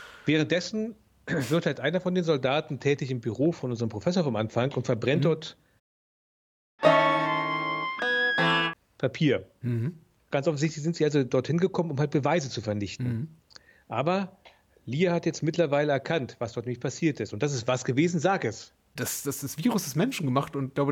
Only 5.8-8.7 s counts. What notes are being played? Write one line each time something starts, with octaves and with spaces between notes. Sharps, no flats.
A2 D#3 C#4 C#5 D#5 E5 A5 C#6
C6
B3 G#6
E3 A3 B3 C4